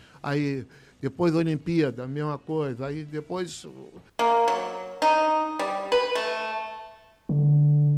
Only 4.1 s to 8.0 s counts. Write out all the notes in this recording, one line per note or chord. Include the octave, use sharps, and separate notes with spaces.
A#3
F#3
D#4
G3
B4
A3
D3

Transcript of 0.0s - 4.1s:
Aí, depois da Olimpíada, a mesma coisa. Aí, depois,